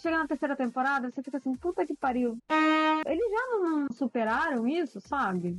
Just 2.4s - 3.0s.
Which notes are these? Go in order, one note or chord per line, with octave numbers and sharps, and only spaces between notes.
D#4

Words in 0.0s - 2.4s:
Chega na terceira temporada, você fica assim, puta que pariu.